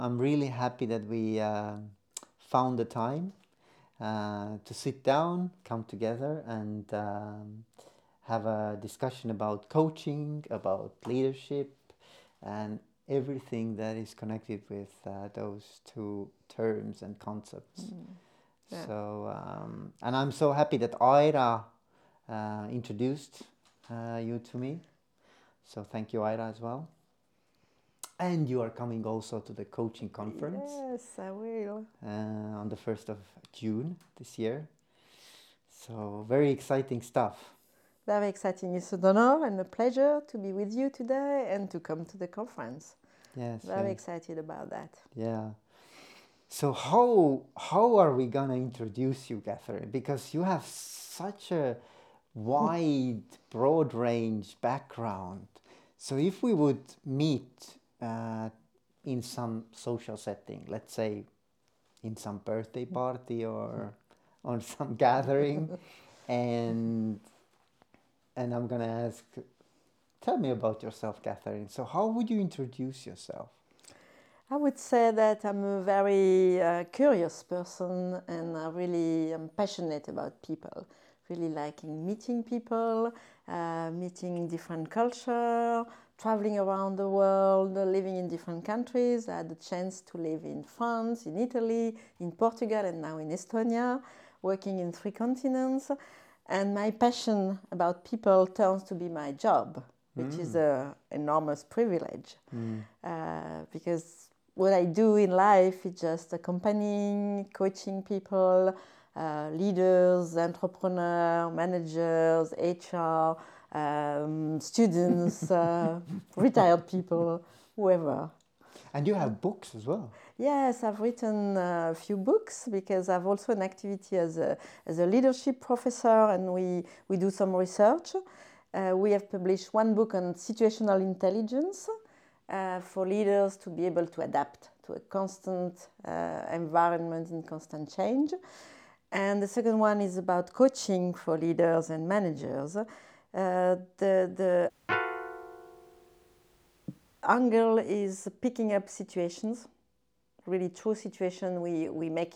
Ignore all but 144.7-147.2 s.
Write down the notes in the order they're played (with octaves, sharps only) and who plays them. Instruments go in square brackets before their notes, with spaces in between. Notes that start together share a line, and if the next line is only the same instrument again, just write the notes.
[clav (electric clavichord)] F4 F#4 A4 B4 F5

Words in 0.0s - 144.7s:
I'm really happy that we uh, found the time uh, to sit down, come together, and um, have a discussion about coaching, about leadership, and everything that is connected with uh, those two terms and concepts. Mm. Yeah. So, um, and I'm so happy that Ira uh, introduced uh, you to me. So, thank you, Ira, as well. And you are coming also to the coaching conference. Yes, I will. Uh, on the 1st of June this year. So, very exciting stuff. Very exciting. It's an honor and a pleasure to be with you today and to come to the conference. Yes. Very excited about that. Yeah. So how how are we gonna introduce you, Catherine? Because you have such a wide, broad range background. So if we would meet uh, in some social setting, let's say in some birthday party or on some gathering, and and I'm gonna ask, tell me about yourself, Catherine. So how would you introduce yourself? I would say that I'm a very uh, curious person and I really am passionate about people. Really liking meeting people, uh, meeting different culture, traveling around the world, living in different countries. I had the chance to live in France, in Italy, in Portugal, and now in Estonia, working in three continents. And my passion about people turns to be my job, which mm. is an enormous privilege. Mm. Uh, because what I do in life is just accompanying, coaching people, uh, leaders, entrepreneurs, managers, HR, um, students, uh, retired people, whoever. And you have books as well. Yes, I've written a few books because I've also an activity as a, as a leadership professor and we, we do some research. Uh, we have published one book on situational intelligence uh, for leaders to be able to adapt to a constant uh, environment in constant change. And the second one is about coaching for leaders and managers. Uh, the, the